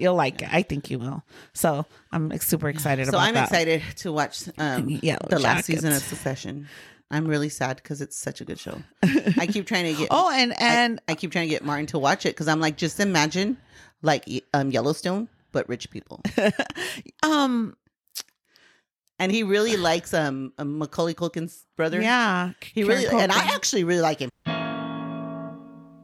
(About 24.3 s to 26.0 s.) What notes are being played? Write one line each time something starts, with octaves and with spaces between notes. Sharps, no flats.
E3 A#3 C#4